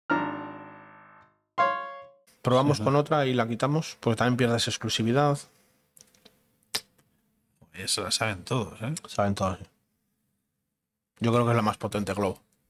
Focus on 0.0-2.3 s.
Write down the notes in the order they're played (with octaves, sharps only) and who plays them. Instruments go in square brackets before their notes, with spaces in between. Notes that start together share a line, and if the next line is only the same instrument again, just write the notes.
[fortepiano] G#1 D4 A#5 F6
C#5 F5 C6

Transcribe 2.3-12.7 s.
Probamos con otra y la quitamos, porque también pierdes exclusividad. Eso la saben todos, ¿eh? Saben todos. sí. Yo creo que es la más potente Globo.